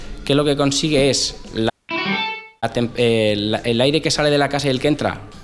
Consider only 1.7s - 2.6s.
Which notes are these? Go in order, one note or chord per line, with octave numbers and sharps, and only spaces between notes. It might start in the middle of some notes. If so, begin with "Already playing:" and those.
E4
F#4
G3
A4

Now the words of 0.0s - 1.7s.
que lo que consigue es